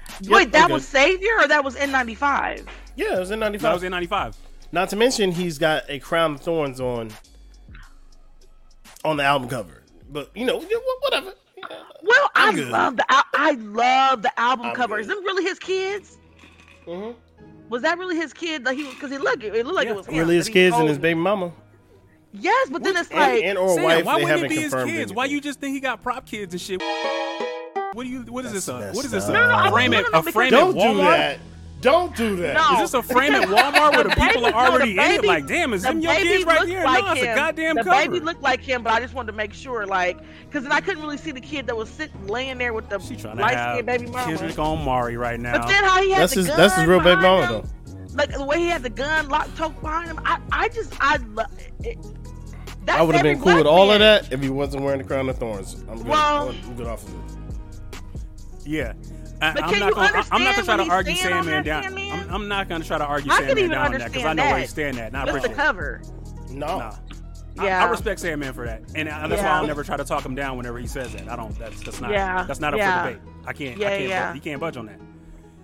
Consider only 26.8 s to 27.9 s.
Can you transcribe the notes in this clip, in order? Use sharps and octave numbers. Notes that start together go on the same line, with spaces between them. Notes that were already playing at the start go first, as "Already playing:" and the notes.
Already playing: E4 A#4 D#5 G#5
C#5
B4
G4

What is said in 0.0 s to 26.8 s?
Wait, that okay. was Savior or that was N95? Yeah, it was in That '95. was N95. Not to mention, he's got a crown of thorns on on the album cover. But you know, whatever. Well, I I'm good. love the al- I love the album I'm cover. good. Is them really his kids? Mhm. Was that really his kid? That he because he looked it looked like Yeah. it was him, Really, his kids and his baby mama, Yes, but then it's and, like and or Sam, wife. why wouldn't it be his confirmed. kids? Why you just think he got prop kids and shit?